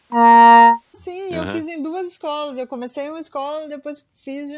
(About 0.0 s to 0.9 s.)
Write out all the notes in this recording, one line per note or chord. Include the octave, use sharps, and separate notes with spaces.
A#3 A#5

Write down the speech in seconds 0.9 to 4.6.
sim. Eu Aham. fiz em duas escolas. Eu comecei em uma escola e depois fiz de